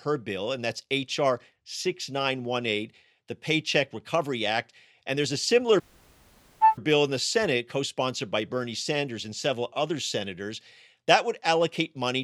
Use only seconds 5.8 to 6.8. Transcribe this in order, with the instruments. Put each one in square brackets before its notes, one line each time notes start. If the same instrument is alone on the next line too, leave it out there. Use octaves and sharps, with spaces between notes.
[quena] A5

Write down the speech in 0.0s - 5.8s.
her bill, and that's H.R. 6918, the Paycheck Recovery Act. And there's a similar